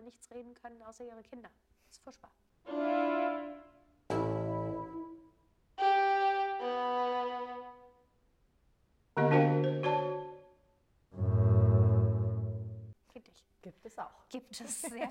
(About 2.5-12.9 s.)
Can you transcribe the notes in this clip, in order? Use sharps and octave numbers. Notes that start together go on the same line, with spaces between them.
D4 E4 F4
A1 E4
G4
B3
D3 A#3 B3 G4 D#5
D4 F#4 A#4 C5 F5 G5
C5
F#4 C#5 D5 A5
F#2 A2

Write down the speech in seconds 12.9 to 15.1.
Geht nicht. Gibt es auch. Gibt es sehr